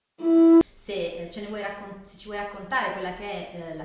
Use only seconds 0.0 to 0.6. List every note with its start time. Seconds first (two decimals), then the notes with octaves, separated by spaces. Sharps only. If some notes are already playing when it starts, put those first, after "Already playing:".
0.22 E4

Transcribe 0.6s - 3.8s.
Se, eh, ce ne vuoi raccon- se ci vuoi raccontare quella che è eh, la